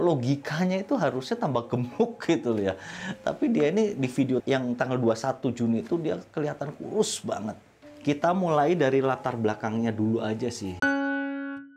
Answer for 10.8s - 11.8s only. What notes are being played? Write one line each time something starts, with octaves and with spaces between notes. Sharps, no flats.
C#4 F#6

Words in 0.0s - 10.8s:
logikanya itu harusnya tambah gemuk gitu ya. Tapi dia ini di video yang tanggal 21 Juni itu dia kelihatan kurus banget. Kita mulai dari latar belakangnya dulu aja sih